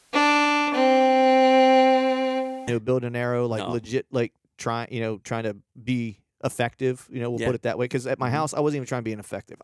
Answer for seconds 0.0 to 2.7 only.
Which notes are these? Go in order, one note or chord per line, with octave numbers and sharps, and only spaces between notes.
D4
C4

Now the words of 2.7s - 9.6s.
you know, building an arrow, like No. legit, like trying, you know, trying to be effective. You know, we'll Yeah. put it that way. Because at my Mhm. house, I wasn't even trying to be ineffective.